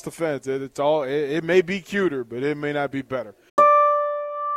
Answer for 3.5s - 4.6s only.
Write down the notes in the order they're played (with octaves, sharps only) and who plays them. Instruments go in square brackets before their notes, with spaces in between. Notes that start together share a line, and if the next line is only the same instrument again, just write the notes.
[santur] D5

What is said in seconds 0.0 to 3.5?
the fence. It, it's all. It, it may be cuter, but it may not be better.